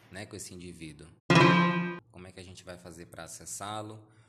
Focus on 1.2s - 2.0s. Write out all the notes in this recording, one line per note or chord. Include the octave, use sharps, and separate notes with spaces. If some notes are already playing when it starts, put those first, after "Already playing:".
F3
E3
F3